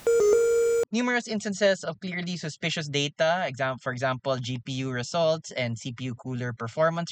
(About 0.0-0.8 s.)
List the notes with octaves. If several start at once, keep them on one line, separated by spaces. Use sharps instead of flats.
A#4
G#4
A#4